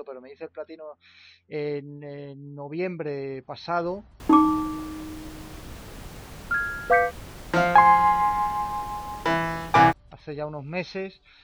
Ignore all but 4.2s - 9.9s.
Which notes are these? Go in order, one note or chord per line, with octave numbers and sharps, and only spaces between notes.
D#4 D6
F6 G#6
B4 F5 D6 G6 B6 C#7
F3 F5
G#5 C6
E3
C2 E3 G#5 D6